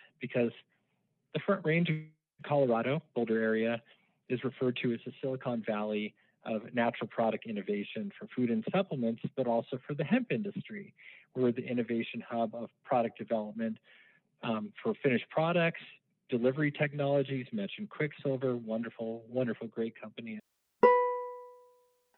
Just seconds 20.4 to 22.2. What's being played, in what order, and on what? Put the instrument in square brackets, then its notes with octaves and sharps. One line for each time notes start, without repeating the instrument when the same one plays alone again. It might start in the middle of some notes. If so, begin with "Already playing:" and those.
[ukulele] B4